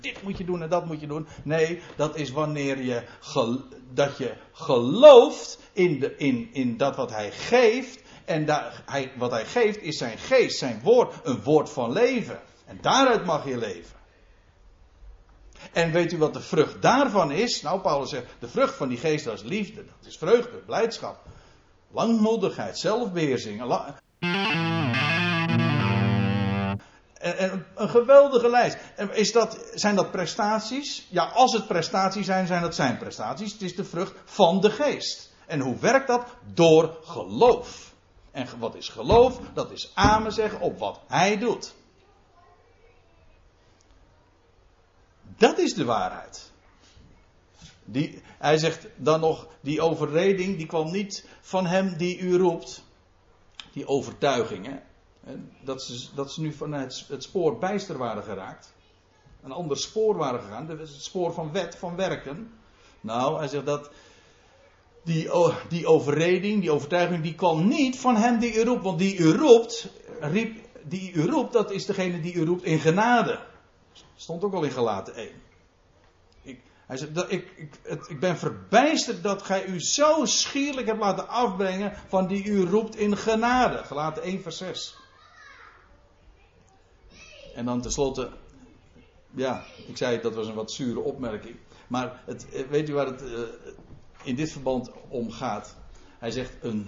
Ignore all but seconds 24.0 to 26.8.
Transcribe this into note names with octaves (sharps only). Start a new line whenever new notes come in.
F3
G3
A3
D3
A2 E3
A#2
C3
D3
E3
F3
E3
A#2 E3
E3
D3
G2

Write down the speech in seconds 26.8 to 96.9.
En, een geweldige lijst. Is dat, zijn dat prestaties? Ja, als het prestaties zijn, zijn dat zijn prestaties. Het is de vrucht van de geest. En hoe werkt dat? Door geloof. En wat is geloof? Dat is amen zeggen op wat hij doet. Dat is de waarheid. Die, hij zegt dan nog, die overreding die kwam niet van hem die u roept. Die overtuiging, hè? Dat ze, dat nu van het, spoor bijster waren geraakt. Een ander spoor waren gegaan. Het spoor van wet, van werken. Nou, hij zegt dat. Die, die overreding, die overtuiging, die kwam niet van hem die u roept. Want die u roept, riep, die u roept, dat is degene die u roept in genade. Stond ook al in gelaten 1. Ik, hij zegt, dat, ik, ik, het, ik ben verbijsterd dat gij u zo schierlijk hebt laten afbrengen van die u roept in genade. Gelaten 1 vers 6. En dan tenslotte, ja, ik zei dat was een wat zure opmerking. Maar het, eh, weet u waar het uh, in dit verband om gaat? Hij zegt: een